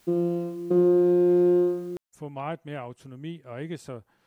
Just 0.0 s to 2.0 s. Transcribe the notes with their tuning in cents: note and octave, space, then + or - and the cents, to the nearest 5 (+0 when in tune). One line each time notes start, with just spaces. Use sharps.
F3 -20
F3 +25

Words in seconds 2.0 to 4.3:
få meget mere autonomi og ikke så